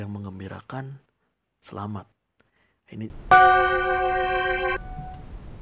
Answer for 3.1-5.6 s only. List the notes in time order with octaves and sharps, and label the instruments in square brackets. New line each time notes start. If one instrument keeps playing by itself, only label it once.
[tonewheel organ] F#4 C5 G5 [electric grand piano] F#5 [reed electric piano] D6 F#6